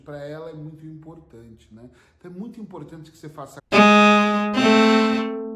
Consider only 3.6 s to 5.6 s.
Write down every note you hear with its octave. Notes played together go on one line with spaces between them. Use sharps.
G#3
A3 C4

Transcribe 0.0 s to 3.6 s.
Para ela é muito importante, né? Então é muito importante que você faça.